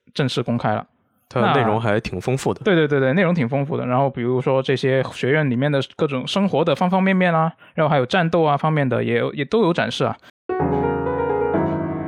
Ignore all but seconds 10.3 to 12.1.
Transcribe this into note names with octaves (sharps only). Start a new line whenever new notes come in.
F#4
E2 C#3 F#3 G#4
G#4
A#4
B4
A#4
G#4
A#4
G#1 F#2 D#3 E4